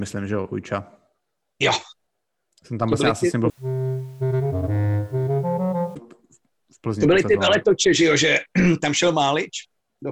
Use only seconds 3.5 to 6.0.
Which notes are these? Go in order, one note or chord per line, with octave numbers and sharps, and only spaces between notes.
C3
C3
C3
C#3
F#2
F#2
G#2
C3
C#3
F3
F#3
F3